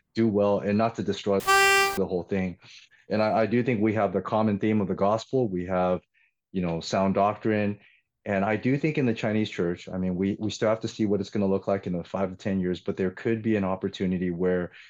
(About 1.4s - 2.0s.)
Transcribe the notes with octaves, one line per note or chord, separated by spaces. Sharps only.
G4